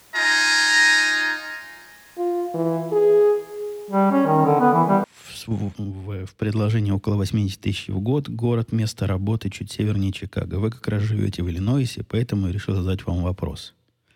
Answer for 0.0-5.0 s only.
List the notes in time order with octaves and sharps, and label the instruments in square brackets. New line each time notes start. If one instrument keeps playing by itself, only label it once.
[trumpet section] D#4 F4 D#5 G#5 A#5
[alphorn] F4
E3
G#4
[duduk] G3
C#4
D#3
D3
B3
E3
G3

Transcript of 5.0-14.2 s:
в, в, в предложении около 80 тысяч в год. Город, место работы чуть севернее Чикаго. Вы как раз живете в Иллинойсе, поэтому решил задать вам вопрос.